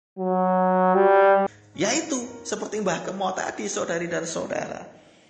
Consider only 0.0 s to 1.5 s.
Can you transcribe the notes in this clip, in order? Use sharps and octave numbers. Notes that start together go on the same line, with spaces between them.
F#3
G3